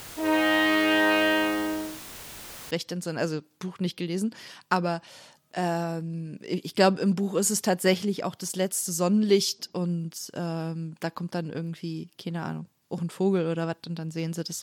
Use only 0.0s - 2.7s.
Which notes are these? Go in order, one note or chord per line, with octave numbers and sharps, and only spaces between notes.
G#2 D#4